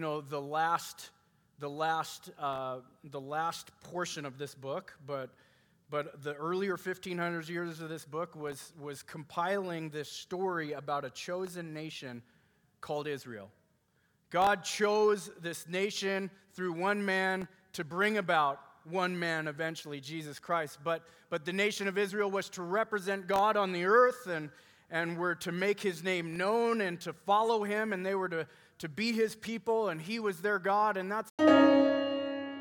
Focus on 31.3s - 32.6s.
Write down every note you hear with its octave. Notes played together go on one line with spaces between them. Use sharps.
D#4
C#4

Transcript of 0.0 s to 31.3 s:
know, the last, the last, uh, the last portion of this book. But, but the earlier 1500 years of this book was, was compiling this story about a chosen nation called Israel. God chose this nation through one man to bring about one man eventually, Jesus Christ. But, but the nation of Israel was to represent God on the earth and, and were to make his name known and to follow him, and they were to, to be his people, and he was their God. And that's